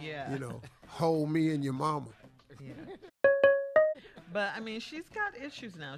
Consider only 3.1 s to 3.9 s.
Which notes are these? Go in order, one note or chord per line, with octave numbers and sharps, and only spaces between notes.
C#5
C#5
D#5